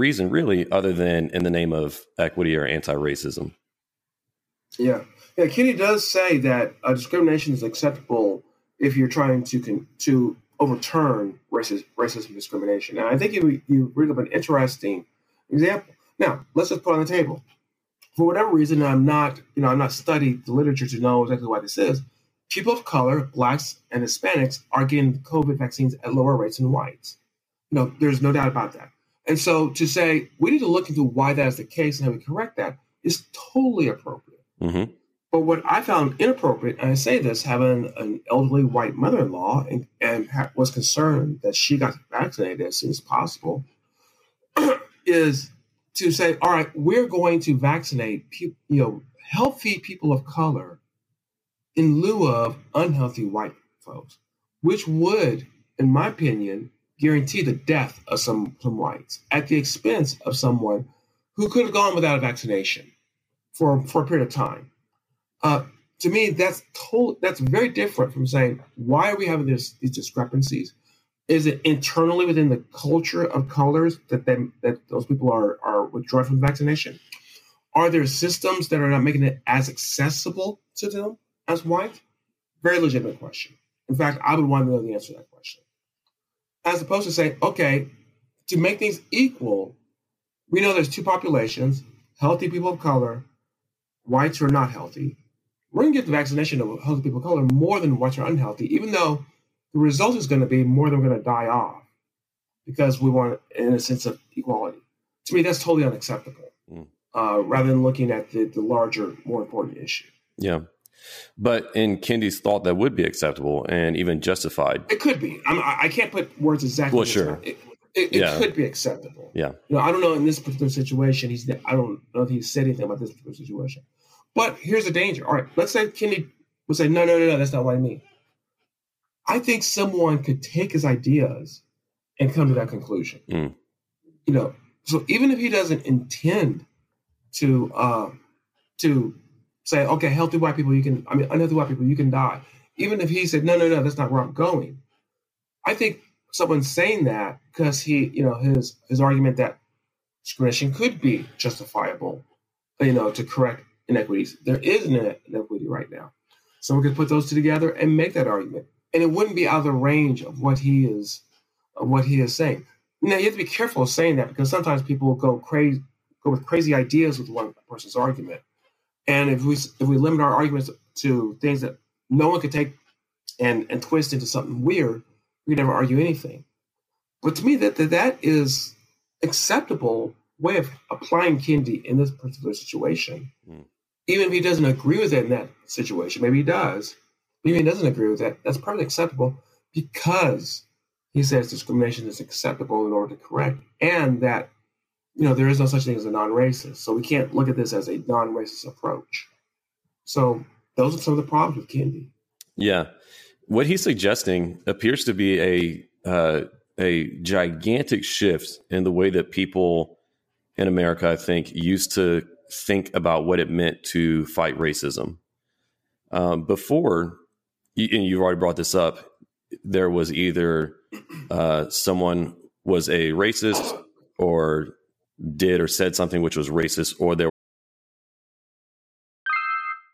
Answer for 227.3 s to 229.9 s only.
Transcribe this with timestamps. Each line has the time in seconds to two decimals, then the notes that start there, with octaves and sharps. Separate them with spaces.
229.26 G6
229.29 D#6
229.33 C7
229.36 E6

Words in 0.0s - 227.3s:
reason, really, other than in the name of equity or anti-racism. Yeah, yeah. Kendi does say that uh, discrimination is acceptable if you're trying to con- to overturn racist, racism discrimination. And I think you, you bring up an interesting example. Now, let's just put on the table. For whatever reason, I'm not, you know, I'm not studied the literature to know exactly why this is. People of color, blacks and Hispanics, are getting COVID vaccines at lower rates than whites. Know, there's no doubt about that. And so to say we need to look into why that is the case and how we correct that is totally appropriate. Mm-hmm. But what I found inappropriate, and I say this having an elderly white mother in law and, and was concerned that she got vaccinated as soon as possible, is to say, all right, we're going to vaccinate pe- you know, healthy people of color in lieu of unhealthy white folks, which would, in my opinion, guarantee the death of some, some whites at the expense of someone who could have gone without a vaccination for, for a period of time. Uh, to me, that's total, that's very different from saying why are we having this, these discrepancies? Is it internally within the culture of colors that they, that those people are are withdrawing from vaccination? Are there systems that are not making it as accessible to them as white? Very legitimate question. In fact, I would want to know the answer to that question. As opposed to saying, okay, to make things equal, we know there's two populations: healthy people of color, whites who are not healthy we're going to get the vaccination of healthy people of color more than whites who are unhealthy, even though the result is going to be more than we're going to die off because we want, in a sense of equality. To me, that's totally unacceptable. Mm. Uh, rather than looking at the, the larger, more important issue. Yeah. But in Kendi's thought, that would be acceptable and even justified. It could be. I'm, I can not put words exactly. Well, sure. It, it, it could be acceptable. Yeah. You know, I don't know in this particular situation. He's. I don't know if he said anything about this particular situation. But here's the danger. All right, let's say Kendi would say, no, no, no, no, that's not what I mean. I think someone could take his ideas and come to that conclusion. Mm. You know, so even if he doesn't intend to uh, to say, okay, healthy white people, you can, I mean, unhealthy white people, you can die. Even if he said, no, no, no, that's not where I'm going. I think someone saying that because he, you know, his his argument that discrimination could be justifiable, you know, to correct inequities. There is an inequity right now. So we could put those two together and make that argument. And it wouldn't be out of the range of what he is what he is saying. Now you have to be careful of saying that because sometimes people will go crazy go with crazy ideas with one person's argument. And if we if we limit our arguments to things that no one could take and and twist into something weird, we could never argue anything. But to me, that that, that is acceptable way of applying Kendi in this particular situation. Mm even if he doesn't agree with it in that situation, maybe he does, even if he doesn't agree with that, that's perfectly acceptable because he says discrimination is acceptable in order to correct, and that you know there is no such thing as a non-racist. So we can't look at this as a non-racist approach. So those are some of the problems with Kendi. Yeah, what he's suggesting appears to be a uh, a gigantic shift in the way that people in America, I think, used to think about what it meant to fight racism. Um, before, and you've already brought this up, there was either uh, someone was a racist or did or said something which was racist, or there